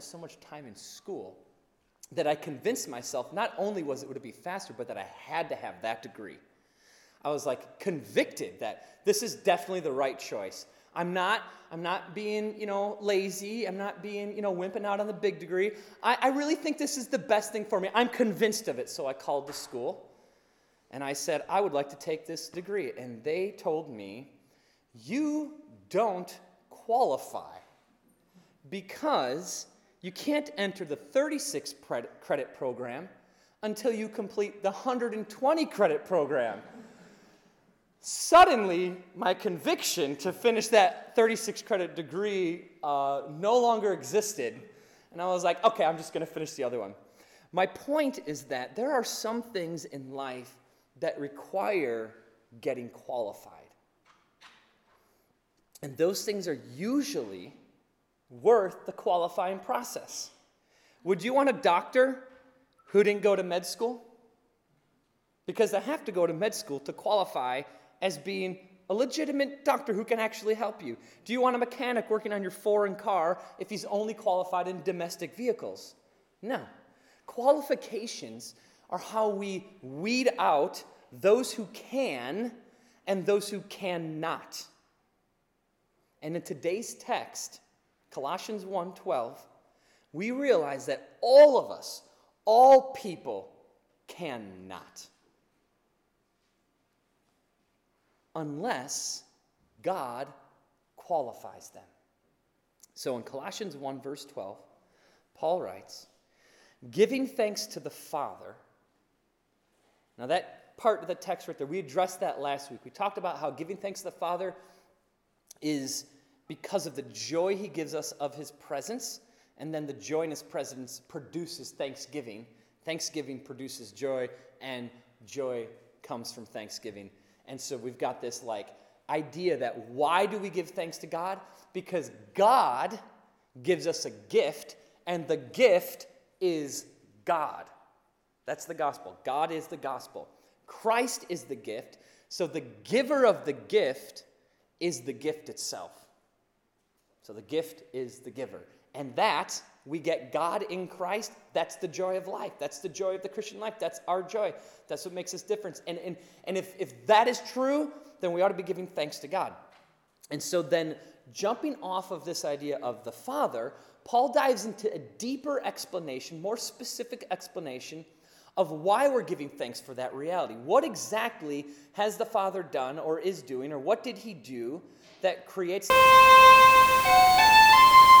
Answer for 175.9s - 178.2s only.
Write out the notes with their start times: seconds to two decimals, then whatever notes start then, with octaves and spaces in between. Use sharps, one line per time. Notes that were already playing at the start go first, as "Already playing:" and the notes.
Already playing: C5
177.05 F#5
177.38 A5
177.73 C6